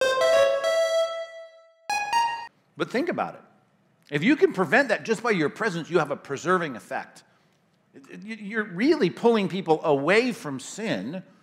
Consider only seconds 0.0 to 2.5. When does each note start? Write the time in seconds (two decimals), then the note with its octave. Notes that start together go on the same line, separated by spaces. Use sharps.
0.01 C5
0.21 E5
0.33 C#5
0.64 E5
1.90 G#5
2.13 A#5